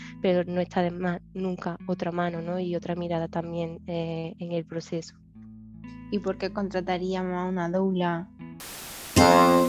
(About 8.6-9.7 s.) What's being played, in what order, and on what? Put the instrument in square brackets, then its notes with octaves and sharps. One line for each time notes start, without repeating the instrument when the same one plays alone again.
[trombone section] F2 [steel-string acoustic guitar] C4 C5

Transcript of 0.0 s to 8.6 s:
pero no está de más nunca otra mano ¿no? y otra mirada también en el proceso. ¿Y por qué contrataríamos a una doula